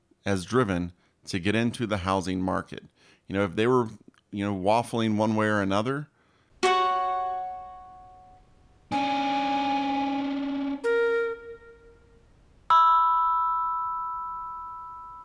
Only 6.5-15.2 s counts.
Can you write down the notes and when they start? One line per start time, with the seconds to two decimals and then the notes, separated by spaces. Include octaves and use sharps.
6.63 F#4 C#5 F#5
8.92 C#4 D4 G#5
10.84 A#4
12.70 B5 E6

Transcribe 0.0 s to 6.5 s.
as driven to get into the housing market. You know, if they were, you know, waffling one way or another,